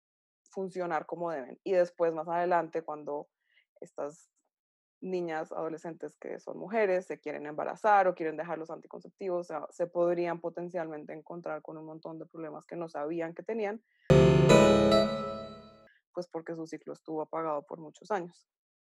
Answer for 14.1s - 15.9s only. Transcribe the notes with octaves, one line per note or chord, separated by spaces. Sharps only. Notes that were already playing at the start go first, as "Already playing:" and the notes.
Already playing: D2 C3 F3
A2 G#3 B4
E5